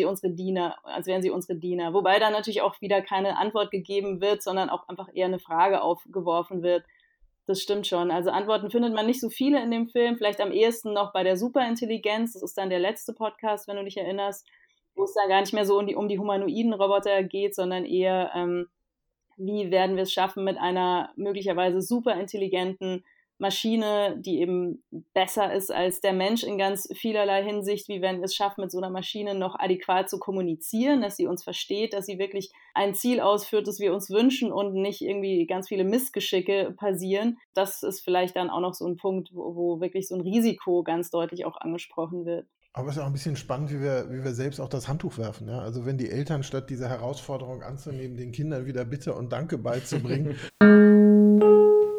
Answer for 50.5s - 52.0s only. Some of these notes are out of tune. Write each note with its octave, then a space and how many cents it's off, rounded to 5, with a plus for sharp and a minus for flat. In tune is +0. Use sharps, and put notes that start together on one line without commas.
G#3 +5
G#4 +20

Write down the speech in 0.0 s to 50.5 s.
unsere Diener, als wären sie unsere Diener. Wobei da natürlich auch wieder keine Antwort gegeben wird, sondern auch einfach eher eine Frage aufgeworfen wird das stimmt schon. Also Antworten findet man nicht so viele in dem Film. Vielleicht am ehesten noch bei der Superintelligenz. Das ist dann der letzte Podcast, wenn du dich erinnerst, wo es dann gar nicht mehr so um die, um die humanoiden Roboter geht, sondern eher, ähm, wie werden wir es schaffen, mit einer möglicherweise superintelligenten Maschine, die eben besser ist als der Mensch in ganz vielerlei Hinsicht, wie wenn es schaffen, mit so einer Maschine noch adäquat zu kommunizieren, dass sie uns versteht, dass sie wirklich ein Ziel ausführt, das wir uns wünschen und nicht irgendwie ganz viele Missgeschicke passieren. Das ist vielleicht dann auch noch so ein Punkt, wo, wo wirklich so ein Risiko ganz deutlich auch angesprochen wird. Aber es ist auch ein bisschen spannend, wie wir, wie wir selbst auch das Handtuch werfen. Ja? Also wenn die Eltern statt diese Herausforderung anzunehmen, den Kindern wieder Bitte und Danke beizubringen,